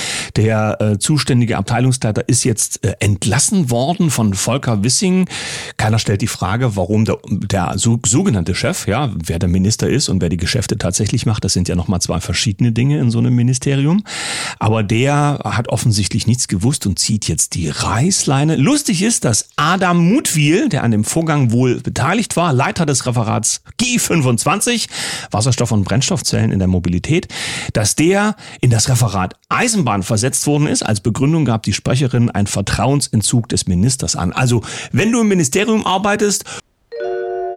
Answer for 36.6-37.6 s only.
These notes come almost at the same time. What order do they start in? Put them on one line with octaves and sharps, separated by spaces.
A#4 D5 F#4 F5